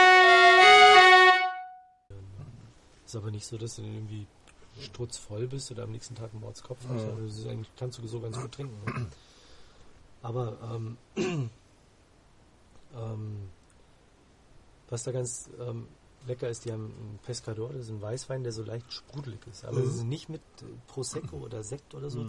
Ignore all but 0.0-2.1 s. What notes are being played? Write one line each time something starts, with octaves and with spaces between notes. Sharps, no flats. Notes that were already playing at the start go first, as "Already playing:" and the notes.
Already playing: F#4 F#5
F5
G#4 F#5
F#4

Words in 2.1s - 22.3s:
Ne? Ist aber nicht so, dass du dann irgendwie strutzvoll bist oder am nächsten Tag einen Mordskopf hast. Ja. Also das ist eigentlich, kannst du so ganz gut trinken. Ne? Aber ähm, ähm, was da ganz ähm, lecker ist, die haben einen Pescador, das ist ein Weißwein, der so leicht sprudelig ist. Aber Mhm. es ist nicht mit Prosecco oder Sekt oder so Mhm.